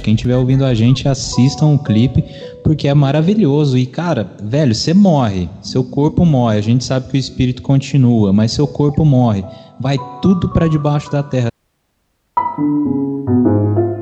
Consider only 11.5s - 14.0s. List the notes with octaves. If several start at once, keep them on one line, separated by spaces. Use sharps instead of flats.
B5
D3
C#3
B2
G#2
F4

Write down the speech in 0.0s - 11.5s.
Quem estiver ouvindo a gente, assistam o clipe, porque é maravilhoso. E, cara, velho, você morre, seu corpo morre. A gente sabe que o espírito continua, mas seu corpo morre. Vai tudo para debaixo da terra.